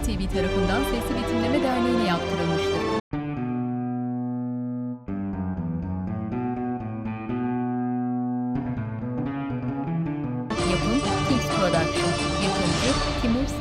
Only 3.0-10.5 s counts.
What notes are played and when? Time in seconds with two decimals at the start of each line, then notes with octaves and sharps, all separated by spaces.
3.13 D3
3.37 B2
5.08 G2
5.33 F#2
5.57 E2
5.82 F#2
6.07 A2
6.32 B2
6.56 B2
6.80 A2
7.05 A2
7.29 B2
8.55 C#3
8.65 B2
8.77 A2
9.01 B2
9.18 D3
9.26 C#3
9.50 B2
9.62 B2
9.68 C#3
9.87 E3
10.06 D3
10.24 B2